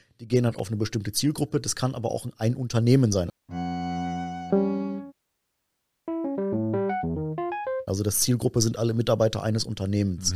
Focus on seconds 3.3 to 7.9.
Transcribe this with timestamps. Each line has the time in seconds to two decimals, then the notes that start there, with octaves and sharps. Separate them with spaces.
3.51 F2 F#5
4.52 G3 C#4
6.08 E4
6.24 C#4
6.38 G3
6.52 A2
6.73 G3
6.89 F#5
7.03 E2
7.16 D#3
7.38 F4
7.52 G#5
7.67 C5